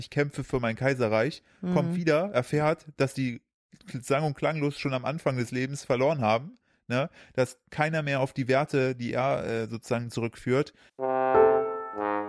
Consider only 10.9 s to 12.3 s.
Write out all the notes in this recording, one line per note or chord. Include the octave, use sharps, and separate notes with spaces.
C3
A4
G#2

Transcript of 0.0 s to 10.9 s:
Ich kämpfe für mein Kaiserreich. Kommt wieder, erfährt, dass die sang- und klanglos schon am Anfang des Lebens verloren haben. Ne, dass keiner mehr auf die Werte, die er äh, sozusagen zurückführt,